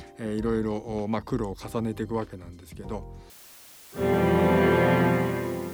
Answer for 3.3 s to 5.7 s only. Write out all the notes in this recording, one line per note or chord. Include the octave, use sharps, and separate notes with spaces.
F2 B2 E3 F3 G3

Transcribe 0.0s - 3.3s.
えーいろいろお、まあ、苦労を重ねていくわけなんですけど